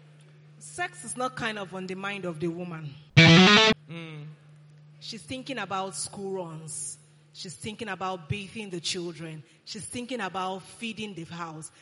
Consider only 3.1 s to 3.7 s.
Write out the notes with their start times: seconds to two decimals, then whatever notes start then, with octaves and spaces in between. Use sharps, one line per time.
3.17 E3
3.28 E3
3.37 F#3
3.46 G#3
3.56 A3